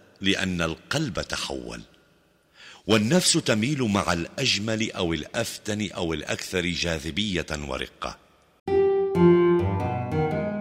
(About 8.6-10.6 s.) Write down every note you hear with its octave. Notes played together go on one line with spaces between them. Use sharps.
G4
F3
G2
B2
D#3
G#3